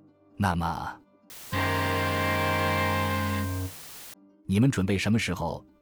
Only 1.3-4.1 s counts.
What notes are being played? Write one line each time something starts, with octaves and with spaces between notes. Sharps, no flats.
F#2 D#3 G#3 A#3 G4 C5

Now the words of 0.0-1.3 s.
那么，